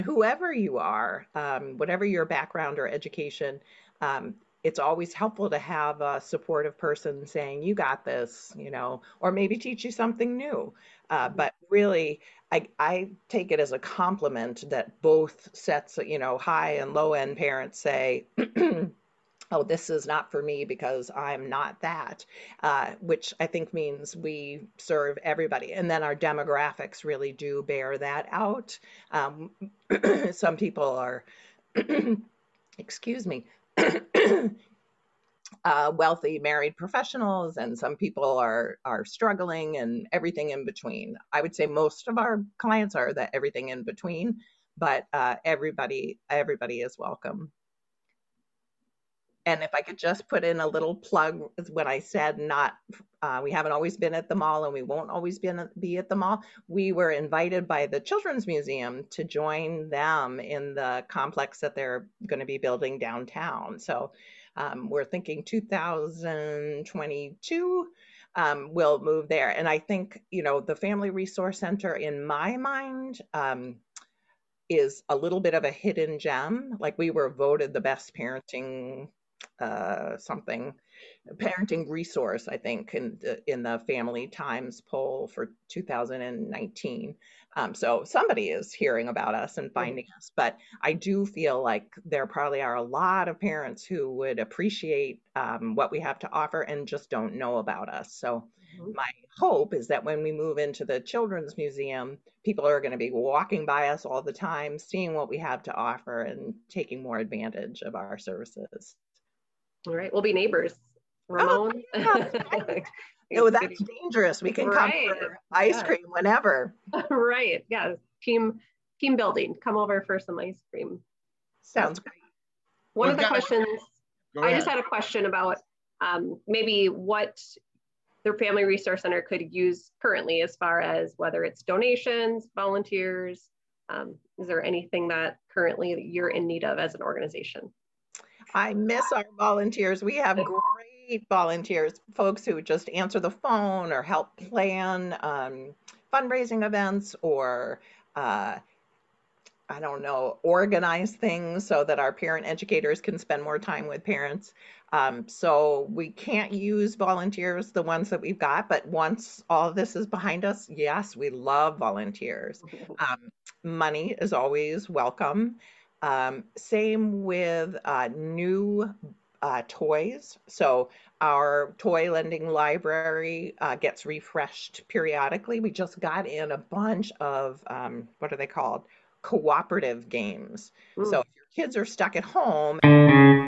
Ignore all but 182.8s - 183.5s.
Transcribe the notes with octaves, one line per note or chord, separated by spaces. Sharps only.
D3
C#3